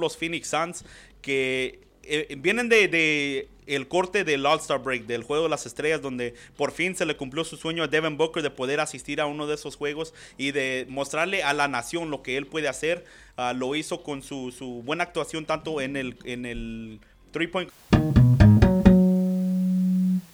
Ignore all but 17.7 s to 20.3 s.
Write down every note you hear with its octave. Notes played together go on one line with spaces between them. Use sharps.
D#3
B2
G#2
F#3
F#3